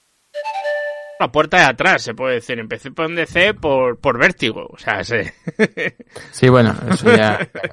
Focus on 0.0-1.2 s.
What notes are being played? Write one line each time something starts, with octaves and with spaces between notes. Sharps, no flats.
D5
A5
G5
D5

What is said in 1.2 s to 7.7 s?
la puerta de atrás, se puede decir. Empecé con DC por, por vértigo. O sea, se... Sí, bueno, eso ya